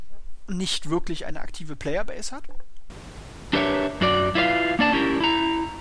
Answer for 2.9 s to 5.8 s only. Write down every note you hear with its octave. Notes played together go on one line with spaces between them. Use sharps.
D4 G4 A#4 B4 C#5 E5
F#2 F#4 D5
E4 F4 B4 C5 F5
A#3 D4 D5 A5
C#4 E4 G4 A#4
E4 A#5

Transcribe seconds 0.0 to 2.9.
nicht wirklich eine aktive Playerbase hat.